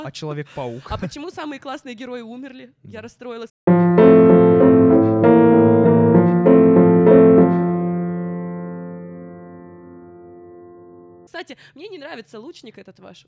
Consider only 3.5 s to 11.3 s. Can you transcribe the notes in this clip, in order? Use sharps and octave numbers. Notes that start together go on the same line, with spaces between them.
F3
A3 C4
F3
A3 C4
A2
E3 A#3
A2
E3 A#3
F3
A3 C4
F3
A3 C4
F3